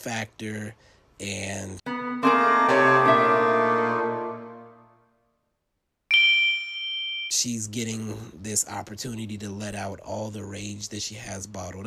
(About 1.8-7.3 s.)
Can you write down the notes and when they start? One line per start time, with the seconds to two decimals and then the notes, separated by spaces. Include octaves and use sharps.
1.86 B3
2.23 A3 A#3 C4 D#4 F4 G#4 A#4 D6
2.68 C3 C#5 D5
3.05 A#2 D4 E5
6.11 D7 G7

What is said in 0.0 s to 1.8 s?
factor and